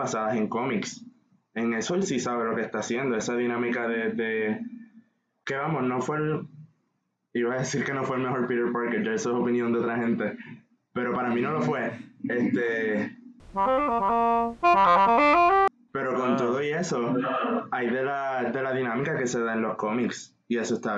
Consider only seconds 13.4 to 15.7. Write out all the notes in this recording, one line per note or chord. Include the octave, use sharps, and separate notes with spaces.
G3
C4
D4
A#3
G3
A#3
F4
G3
F3
G3
A#3
D4
F4
G4